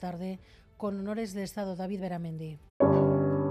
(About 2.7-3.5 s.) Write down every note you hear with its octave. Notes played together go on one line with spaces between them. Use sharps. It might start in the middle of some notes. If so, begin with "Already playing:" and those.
G1 G2 G3 C#4 C#5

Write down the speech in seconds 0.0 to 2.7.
tarde con honores de Estado David Beramendi.